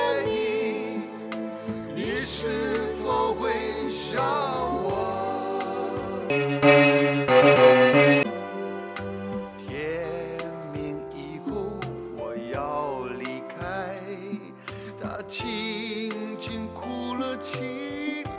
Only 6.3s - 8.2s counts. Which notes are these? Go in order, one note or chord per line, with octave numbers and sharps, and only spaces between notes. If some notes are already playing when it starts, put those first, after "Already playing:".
Already playing: C#3
C#3
B2
C#3
B2
C#3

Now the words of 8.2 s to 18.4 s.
天明以后我要离开，他轻轻哭了起